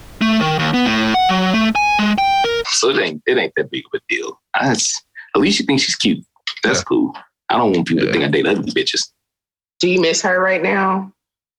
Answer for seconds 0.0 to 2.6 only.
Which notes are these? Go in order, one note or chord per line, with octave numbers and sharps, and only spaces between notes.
A3
D#3
D#2
B3
A2
F#5
F#3
A3
G#5
G#3
G5
A#4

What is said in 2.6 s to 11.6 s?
So it ain't it ain't that big of a deal. That's, at least you think she's cute. That's Yeah. cool. I don't want people Yeah. to think I date ugly bitches. Do you miss her right now?